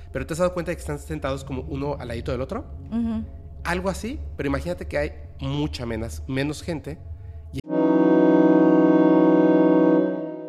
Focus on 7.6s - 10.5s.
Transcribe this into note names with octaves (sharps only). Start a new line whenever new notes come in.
E3 F#3 C#4 D#4